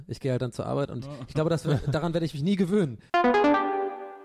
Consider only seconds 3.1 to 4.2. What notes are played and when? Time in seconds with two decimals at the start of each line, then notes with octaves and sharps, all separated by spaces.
3.14 F4
3.24 B3
3.34 G#4
3.44 D4
3.54 G4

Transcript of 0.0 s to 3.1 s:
Ich gehe halt dann zur Arbeit und ich glaube, dass wir, daran werde ich mich nie gewöhnen.